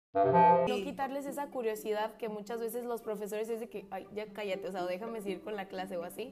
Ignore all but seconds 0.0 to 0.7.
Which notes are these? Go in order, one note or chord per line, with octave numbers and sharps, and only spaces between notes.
G2
C3
F3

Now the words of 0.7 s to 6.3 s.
no quitarles esa curiosidad que muchas veces los profesores es de que, ay, ya cállate, o sea, déjame seguir con la clase o así.